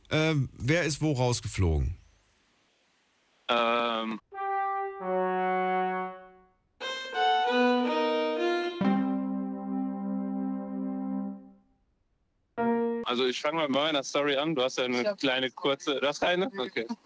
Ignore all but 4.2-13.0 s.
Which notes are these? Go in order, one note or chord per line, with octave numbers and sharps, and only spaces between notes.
G4
F#3
C5
A4 F#5
B3 B4
D#4 A#4
F4
G3 C4
A#3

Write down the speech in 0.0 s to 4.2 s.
Ähm, wer ist wo rausgeflogen? Ähm,